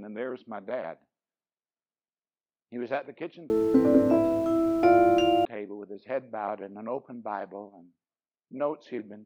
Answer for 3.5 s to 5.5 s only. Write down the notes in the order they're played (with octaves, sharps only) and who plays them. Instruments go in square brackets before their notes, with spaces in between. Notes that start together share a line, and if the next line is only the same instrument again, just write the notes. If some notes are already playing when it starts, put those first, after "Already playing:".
Already playing: [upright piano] A3 [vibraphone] E4
[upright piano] C4 [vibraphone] B4
[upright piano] D4
C4
[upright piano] E4 [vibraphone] E5
[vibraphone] E4
[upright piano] F4 [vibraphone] D5
[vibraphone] F5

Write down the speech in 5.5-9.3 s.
table with his head bowed and an open Bible and notes he had been